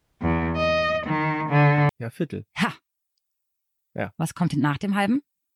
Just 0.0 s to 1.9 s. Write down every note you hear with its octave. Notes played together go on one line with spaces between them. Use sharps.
E2
D#5
D#3
D3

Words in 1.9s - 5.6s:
Ja, Viertel. Ha! Ja. Was kommt denn nach dem halben?